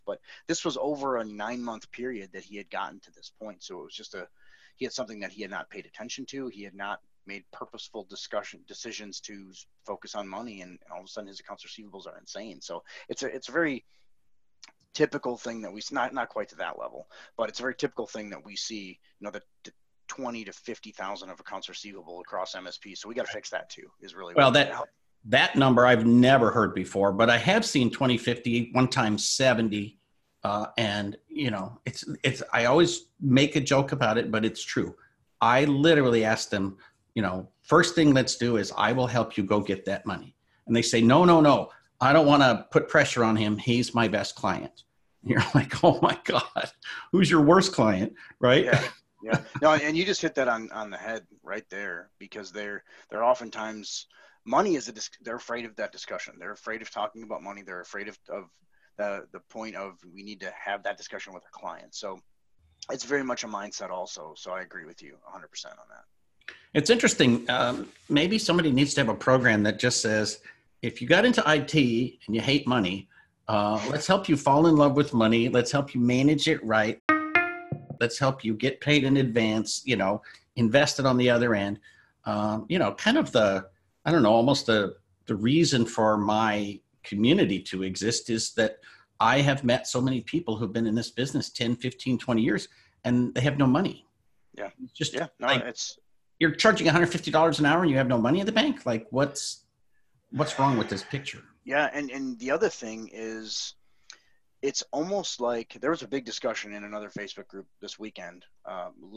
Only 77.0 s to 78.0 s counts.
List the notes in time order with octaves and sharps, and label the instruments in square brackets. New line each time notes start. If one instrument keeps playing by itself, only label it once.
[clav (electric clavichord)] D#4
F4